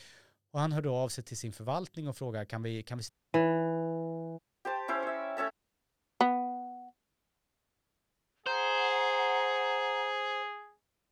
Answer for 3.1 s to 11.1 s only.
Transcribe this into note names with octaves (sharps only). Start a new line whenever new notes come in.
E3
G4 C5 A5
C#4 E4 C5
C#5 E5
A3 C#4 E5 A5
B3
G#4 C5 F#5 A#5